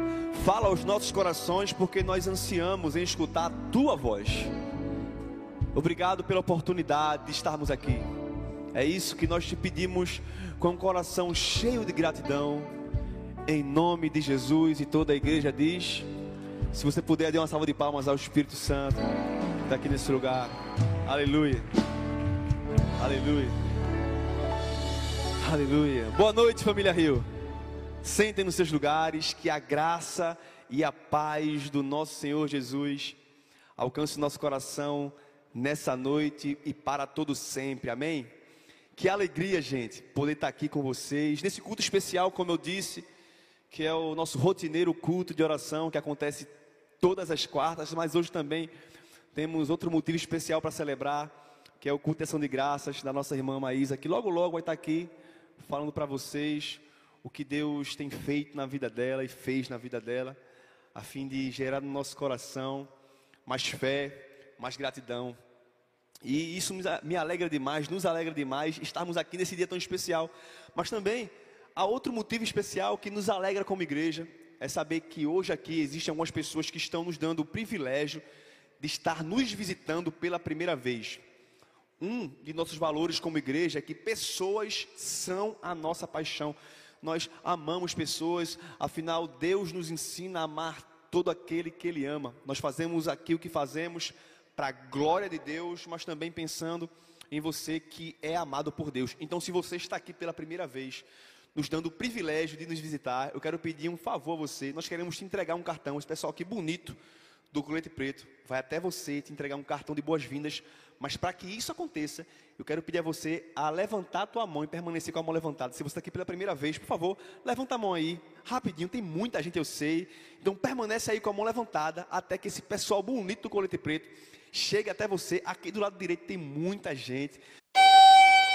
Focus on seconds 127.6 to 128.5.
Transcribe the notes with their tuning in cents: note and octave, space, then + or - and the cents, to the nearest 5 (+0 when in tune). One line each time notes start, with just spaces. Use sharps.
G5 -35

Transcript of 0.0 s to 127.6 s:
Fala aos nossos corações, porque nós ansiamos em escutar a tua voz. Obrigado pela oportunidade de estarmos aqui. É isso que nós te pedimos com um coração cheio de gratidão. Em nome de Jesus e toda a igreja diz: Se você puder, dê uma salva de palmas ao Espírito Santo, daqui nesse lugar. Aleluia. Aleluia. Aleluia. Boa noite, família Rio. Sentem nos seus lugares, que a graça e a paz do nosso Senhor Jesus alcance nosso coração nessa noite e para todo sempre. Amém? Que alegria, gente, poder estar aqui com vocês nesse culto especial, como eu disse, que é o nosso rotineiro culto de oração que acontece todas as quartas, mas hoje também temos outro motivo especial para celebrar, que é o culto de ação de graças da nossa irmã Maísa, que logo logo vai estar aqui falando para vocês o que Deus tem feito na vida dela e fez na vida dela, a fim de gerar no nosso coração mais fé, mais gratidão. E isso me alegra demais, nos alegra demais estarmos aqui nesse dia tão especial. Mas também há outro motivo especial que nos alegra como igreja, é saber que hoje aqui existem algumas pessoas que estão nos dando o privilégio de estar nos visitando pela primeira vez um de nossos valores como igreja é que pessoas são a nossa paixão. Nós amamos pessoas, afinal, Deus nos ensina a amar todo aquele que Ele ama. Nós fazemos aqui o que fazemos para a glória de Deus, mas também pensando em você que é amado por Deus. Então, se você está aqui pela primeira vez, nos dando o privilégio de nos visitar, eu quero pedir um favor a você. Nós queremos te entregar um cartão, esse pessoal aqui bonito do colete preto vai até você te entregar um cartão de boas-vindas. Mas para que isso aconteça, eu quero pedir a você a levantar a tua mão e permanecer com a mão levantada. Se você está aqui pela primeira vez, por favor, levanta a mão aí, rapidinho. Tem muita gente, eu sei. Então permanece aí com a mão levantada até que esse pessoal bonito do colete preto chegue até você. Aqui do lado direito tem muita gente.